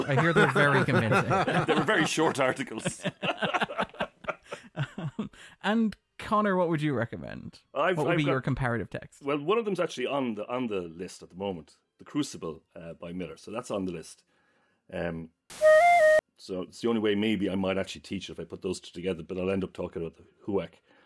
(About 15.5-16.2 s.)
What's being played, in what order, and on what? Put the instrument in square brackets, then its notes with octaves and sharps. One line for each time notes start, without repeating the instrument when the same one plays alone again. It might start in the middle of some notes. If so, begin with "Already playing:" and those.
[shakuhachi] D#5
F5
D#5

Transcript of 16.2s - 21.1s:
so it's the only way maybe I might actually teach it if I put those two together. But I'll end up talking about the Huac,